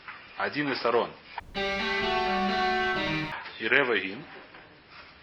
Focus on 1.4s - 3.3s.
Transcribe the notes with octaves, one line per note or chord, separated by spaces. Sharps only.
G3 G4
A3
A3 F#4
G3
A3 F#4
G3 D#4
D#3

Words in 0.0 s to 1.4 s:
один исарон